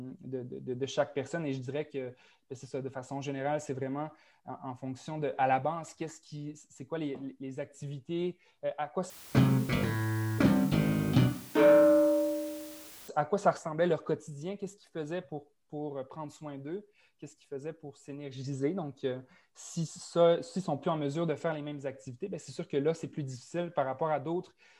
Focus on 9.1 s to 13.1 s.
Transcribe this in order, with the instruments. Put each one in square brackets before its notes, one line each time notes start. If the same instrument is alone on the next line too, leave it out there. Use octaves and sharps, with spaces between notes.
[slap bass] C3 F#3 G#3 A3
G1 A#2
A2
D3 G3 C4 C#4
G#1 D2 D#3
B2 F#3 D4
[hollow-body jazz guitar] D#4 A4 C#5 D5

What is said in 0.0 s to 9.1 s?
de, chaque personne. Et je dirais que c'est ça, de façon générale, c'est vraiment en, fonction de, à la base, qu'est-ce qui, c'est quoi les, activités, euh, à, quoi,